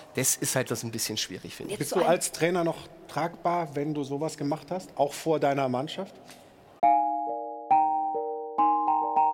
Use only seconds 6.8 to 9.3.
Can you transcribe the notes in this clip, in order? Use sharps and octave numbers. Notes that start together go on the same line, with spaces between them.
D#4 F5 G#5
A#4 D5
D#4 G5 A#5
A#4 D5
D#4 G#5 C6
G5 A#5
A#4 D5
G5 A#5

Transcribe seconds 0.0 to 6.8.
Das ist halt das ein bisschen schwierig, finde ich. Bist du als Trainer noch tragbar, wenn du sowas gemacht hast, auch vor deiner Mannschaft?